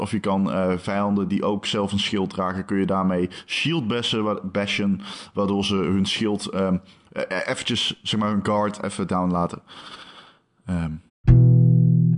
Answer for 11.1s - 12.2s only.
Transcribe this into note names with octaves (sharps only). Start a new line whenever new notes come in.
B2 E3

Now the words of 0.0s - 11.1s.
Of je kan eh, vijanden die ook zelf een schild dragen, kun je daarmee shield bashen, bashen waardoor ze hun schild eh, eventjes, zeg maar, hun guard even down laten. Ehm,